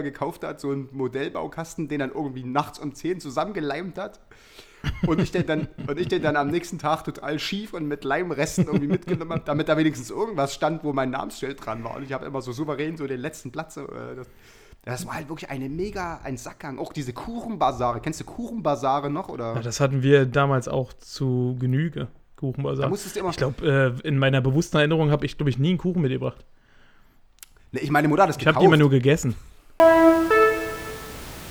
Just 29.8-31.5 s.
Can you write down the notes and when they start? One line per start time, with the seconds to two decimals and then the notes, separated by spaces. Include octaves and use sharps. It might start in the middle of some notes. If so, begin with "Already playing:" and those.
Already playing: E4
30.30 A4